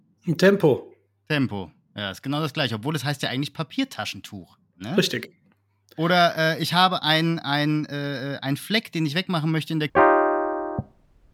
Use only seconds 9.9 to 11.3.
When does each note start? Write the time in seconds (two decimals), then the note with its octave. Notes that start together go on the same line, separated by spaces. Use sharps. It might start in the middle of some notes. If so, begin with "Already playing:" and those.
9.95 D#4 F4 G4 C#5